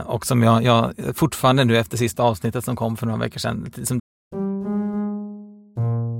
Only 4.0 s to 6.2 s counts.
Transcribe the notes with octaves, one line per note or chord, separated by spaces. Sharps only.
G3
G#3
A#2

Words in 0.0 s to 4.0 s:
och som jag, jag, fortfarande nu efter sista avsnittet som kom för några veckor sedan, som